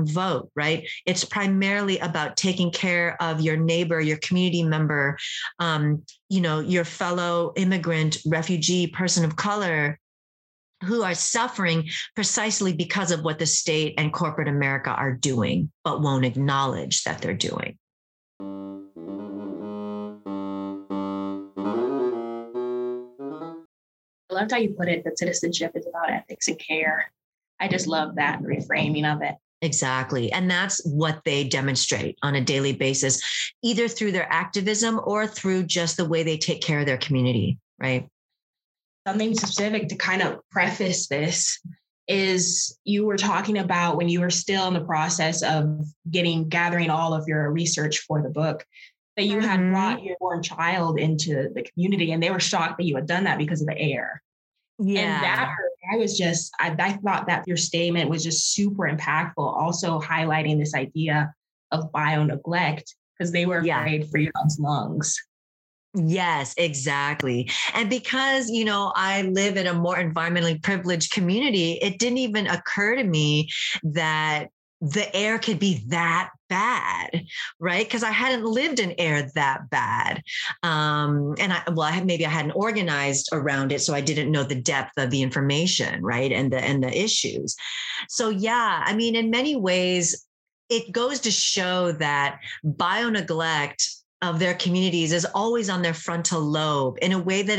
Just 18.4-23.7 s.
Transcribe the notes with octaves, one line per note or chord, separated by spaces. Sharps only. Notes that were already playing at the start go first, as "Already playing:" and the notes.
Already playing: G2
E2
G2
G#2
G2
G#2
G2
E2
G#2
G2
G2
G2
G#2
A#2
B2
C#3
B2
A#2
B2
C#3
D#3
E3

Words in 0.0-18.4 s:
and vote, right? It's primarily about taking care of your neighbor, your community member, um, you know, your fellow immigrant, refugee, person of color who are suffering precisely because of what the state and corporate America are doing, but won't acknowledge that they're doing.